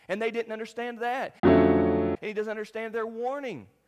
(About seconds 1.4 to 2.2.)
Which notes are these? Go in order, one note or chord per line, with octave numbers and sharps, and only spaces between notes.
F2 D3 F#3 A3 C#4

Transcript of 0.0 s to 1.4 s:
And they didn't understand that.